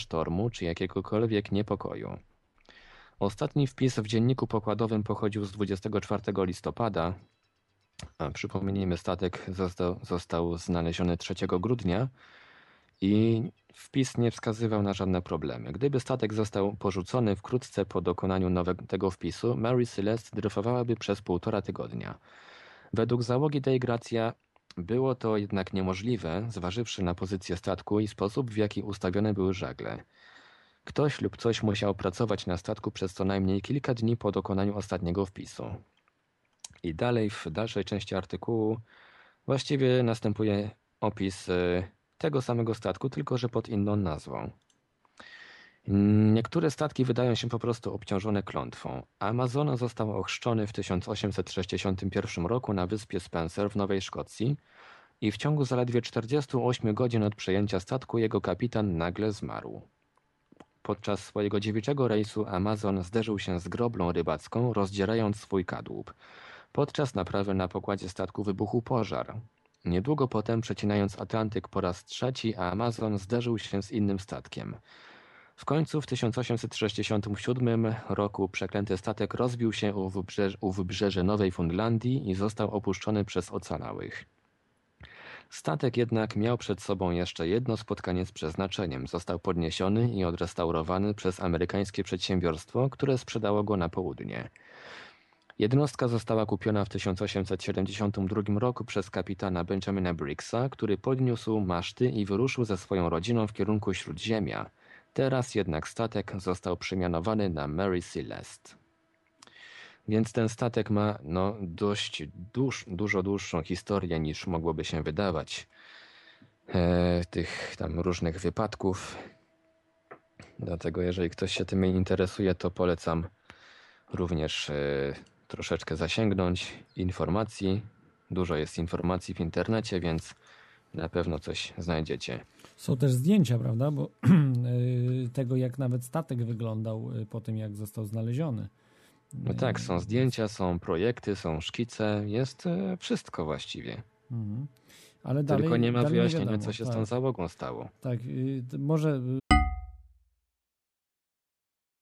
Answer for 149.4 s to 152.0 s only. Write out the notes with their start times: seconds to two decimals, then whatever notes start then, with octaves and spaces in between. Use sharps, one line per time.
149.51 A1 D2 F#5 D#6 B6 C7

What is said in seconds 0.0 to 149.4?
sztormu czy jakiegokolwiek niepokoju. Ostatni wpis w dzienniku pokładowym pochodził z 24 listopada. A przypomnijmy, statek został, został znaleziony 3 grudnia i wpis nie wskazywał na żadne problemy. Gdyby statek został porzucony wkrótce po dokonaniu nowego tego wpisu, Mary Celeste dryfowałaby przez półtora tygodnia. Według załogi tej Gracja Było to jednak niemożliwe, zważywszy na pozycję statku i sposób, w jaki ustawione były żagle. Ktoś lub coś musiał pracować na statku przez co najmniej kilka dni po dokonaniu ostatniego wpisu. I dalej, w dalszej części artykułu, właściwie następuje opis e, tego samego statku, tylko że pod inną nazwą. Niektóre statki wydają się po prostu obciążone klątwą. Amazona został ochrzczony w 1861 roku na wyspie Spencer w Nowej Szkocji i w ciągu zaledwie 48 godzin od przejęcia statku jego kapitan nagle zmarł. Podczas swojego dziewiczego rejsu Amazon zderzył się z groblą rybacką, rozdzierając swój kadłub. Podczas naprawy na pokładzie statku wybuchł pożar. Niedługo potem, przecinając Atlantyk po raz trzeci, Amazon zderzył się z innym statkiem. W końcu w 1867 roku przeklęty statek rozbił się u, wybrzeże, u wybrzeże Nowej Fundlandii i został opuszczony przez ocalałych. Statek jednak miał przed sobą jeszcze jedno spotkanie z przeznaczeniem. Został podniesiony i odrestaurowany przez amerykańskie przedsiębiorstwo, które sprzedało go na południe. Jednostka została kupiona w 1872 roku przez kapitana Benjamina Briggsa, który podniósł maszty i wyruszył ze swoją rodziną w kierunku Śródziemia. Teraz jednak statek został przemianowany na Mary Celeste. Więc ten statek ma no, dość dużo dłuższą historię niż mogłoby się wydawać. E, tych tam różnych wypadków. Dlatego jeżeli ktoś się tym interesuje, to polecam również e, troszeczkę zasięgnąć informacji. Dużo jest informacji w internecie, więc na pewno coś znajdziecie. Są też zdjęcia, prawda? Bo y, tego, jak nawet statek wyglądał y, po tym, jak został znaleziony. No tak, są zdjęcia, są projekty, są szkice, jest wszystko właściwie. Mhm. Ale dalej, Tylko nie ma wyjaśnienia, wiadomo, co się tak. z tą załogą stało. Tak, y, może,